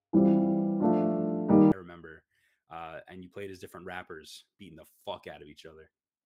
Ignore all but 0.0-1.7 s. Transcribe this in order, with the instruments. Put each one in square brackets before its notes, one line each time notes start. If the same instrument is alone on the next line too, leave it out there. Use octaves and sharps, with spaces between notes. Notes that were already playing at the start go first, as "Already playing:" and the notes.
[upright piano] E3 G3 C4 F4
F3 A3 D4 F4
D#3 G3 A#3 D#4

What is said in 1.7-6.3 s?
remember. Uh, and you played as different rappers beating the fuck out of each other.